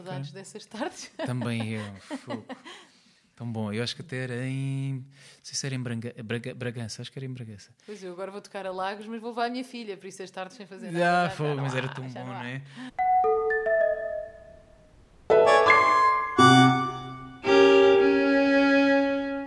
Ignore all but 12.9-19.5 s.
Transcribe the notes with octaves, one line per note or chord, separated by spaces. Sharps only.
F#5
A4
A6
E5
D#5
A4 B4 E5
C#5 D5 G#5
C6 D6 G#6 C7
C3 F#5 D6
C#4 G4 A#4
C#4